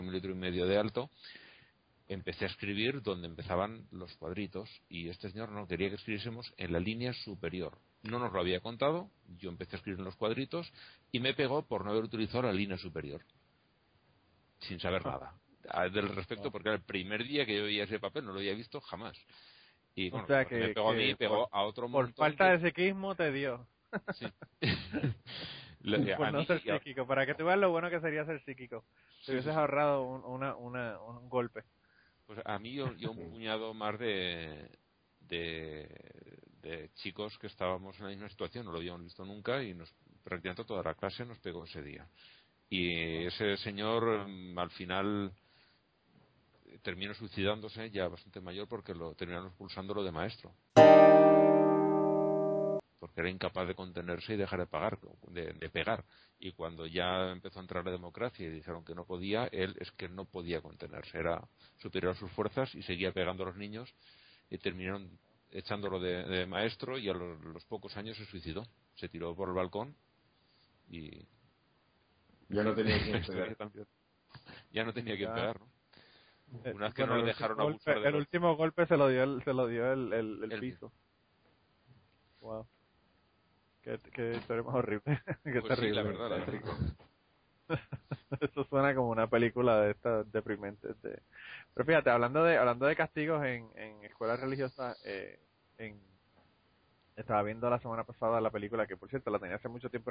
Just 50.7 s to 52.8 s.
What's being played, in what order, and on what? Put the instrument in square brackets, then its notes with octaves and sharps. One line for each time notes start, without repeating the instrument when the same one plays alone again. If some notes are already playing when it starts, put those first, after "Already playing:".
[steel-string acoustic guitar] D#3 G3 D4